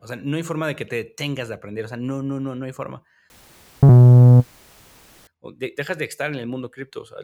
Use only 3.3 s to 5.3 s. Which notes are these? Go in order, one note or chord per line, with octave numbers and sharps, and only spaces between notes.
C#3
B2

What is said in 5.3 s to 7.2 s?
dejas de estar en el mundo cripto.